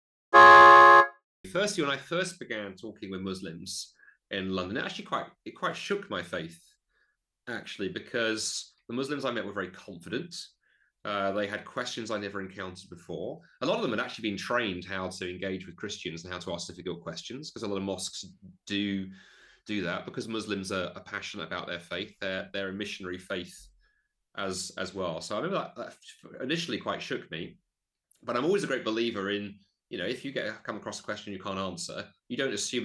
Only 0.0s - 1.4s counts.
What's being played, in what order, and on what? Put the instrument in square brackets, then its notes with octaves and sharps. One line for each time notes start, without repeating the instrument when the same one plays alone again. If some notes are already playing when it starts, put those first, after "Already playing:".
[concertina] F4 G#4 C#5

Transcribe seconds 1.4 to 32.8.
Firstly, when I first began talking with Muslims, in London. It actually quite it quite shook my faith, actually, because the Muslims I met were very confident. Uh, they had questions I never encountered before. A lot of them had actually been trained how to engage with Christians and how to ask difficult questions, because a lot of mosques do do that because Muslims are, are passionate about their faith. They're they're a missionary faith as as well. So I remember that, that initially quite shook me, but I'm always a great believer in you know, if you get come across a question you can't answer, you don't assume